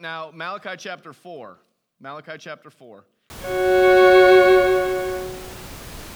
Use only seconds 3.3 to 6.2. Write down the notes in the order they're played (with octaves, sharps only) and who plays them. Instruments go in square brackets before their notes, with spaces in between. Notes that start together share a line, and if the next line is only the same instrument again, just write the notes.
[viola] F#4 C#5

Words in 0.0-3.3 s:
Now, Malachi chapter 4. Malachi chapter 4.